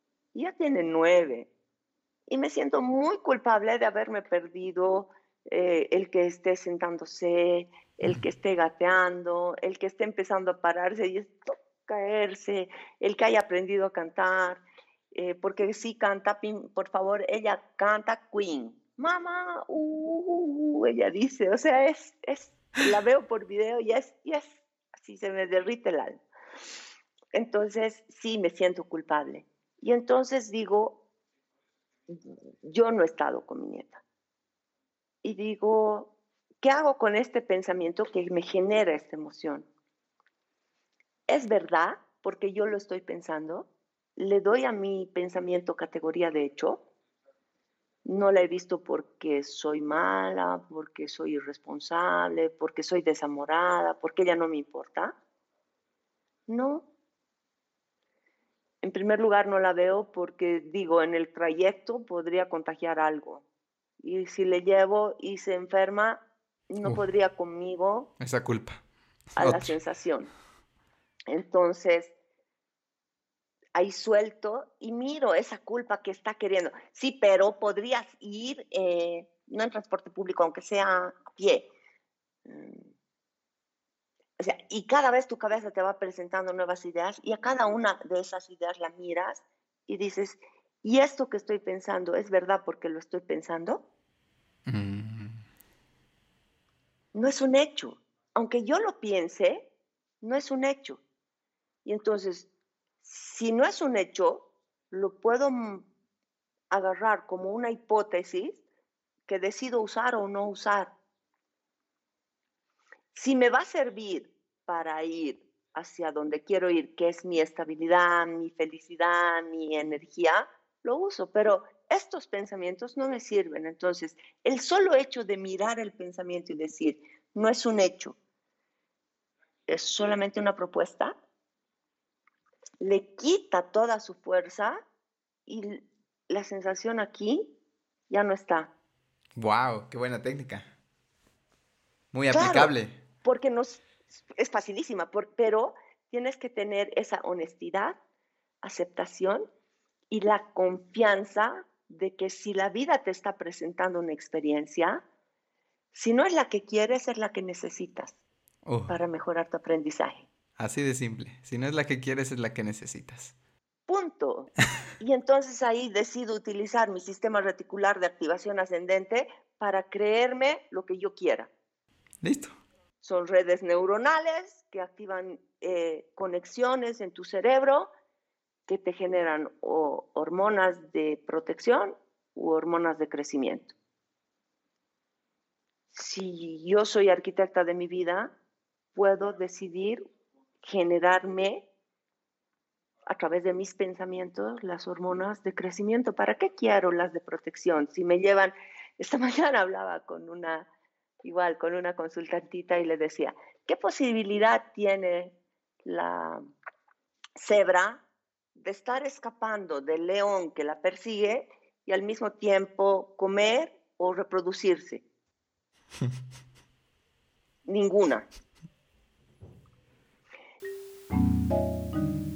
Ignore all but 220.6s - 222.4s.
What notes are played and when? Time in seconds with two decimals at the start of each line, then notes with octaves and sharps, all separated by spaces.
220.62 G4 A#6
221.10 E2 A2 F#3 A3 B3 C#4
221.50 D#4 F4 C#5 D#5 E5 G#5
221.93 D3 D#3 G3 D4 D#4